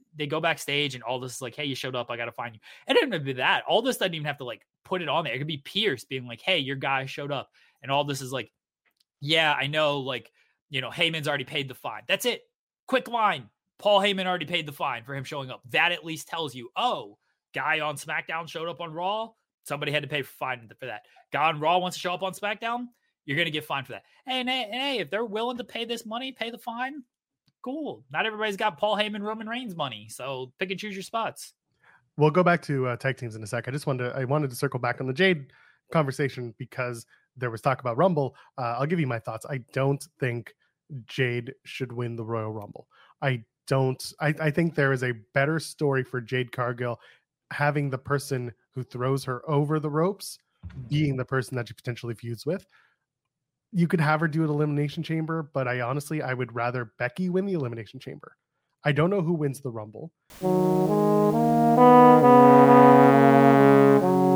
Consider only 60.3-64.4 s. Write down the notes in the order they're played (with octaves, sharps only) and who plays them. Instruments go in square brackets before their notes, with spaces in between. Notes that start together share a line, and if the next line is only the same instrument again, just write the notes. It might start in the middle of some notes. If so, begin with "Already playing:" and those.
[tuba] D#3 [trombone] F#3
[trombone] G#3
A#3
B3
[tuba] C#3 [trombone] B3
[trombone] B3
A#3
G#3
[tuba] C#3 [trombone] F#3